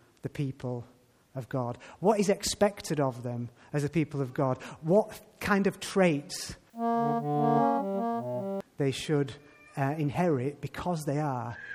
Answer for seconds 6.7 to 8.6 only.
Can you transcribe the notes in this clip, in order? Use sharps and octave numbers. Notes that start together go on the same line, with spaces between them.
A#3
D3
D3
A#3
C#4
G3
A#3
B2
G3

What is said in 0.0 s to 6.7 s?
the people of God, what is expected of them as a people of God, what kind of traits